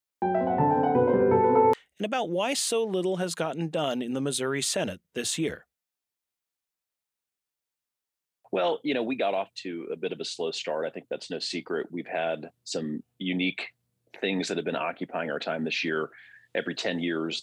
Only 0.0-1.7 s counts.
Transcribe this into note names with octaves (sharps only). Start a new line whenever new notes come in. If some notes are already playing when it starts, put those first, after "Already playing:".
F#3 G5
E5
C4
F#5
D3 A5
G5
C4
F#5
B2 B4
C5
G3
B4
B2 A4
B4
C4
A4